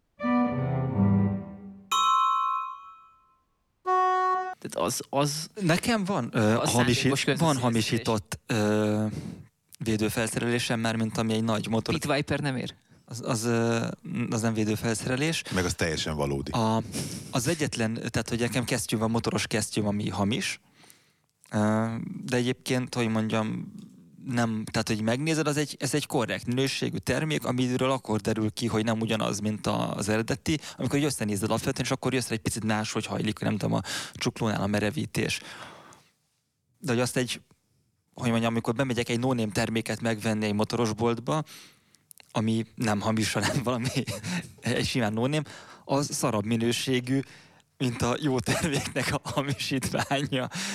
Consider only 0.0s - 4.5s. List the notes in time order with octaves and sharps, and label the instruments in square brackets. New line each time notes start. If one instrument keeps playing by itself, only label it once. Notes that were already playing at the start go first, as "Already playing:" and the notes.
[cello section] B3 D5
E2 C3
E2 G#2 G3
[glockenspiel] C6 C#6 E6 D#7
[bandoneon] F#4